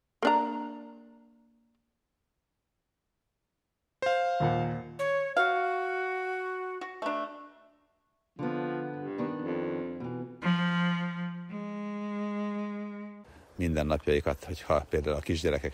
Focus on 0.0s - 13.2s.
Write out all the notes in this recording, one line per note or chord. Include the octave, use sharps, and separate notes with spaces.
A#3 D4 A#5
C5 F5
D#2 A#2 F#5
C#5
F#4 F5
F#4
A3 D4
D3 F3 B3
G2
D#3 B3 D4
F2
B2 E3
F3
G#3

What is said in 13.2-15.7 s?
mindennapjaikat, hogyha például a kisgyerekek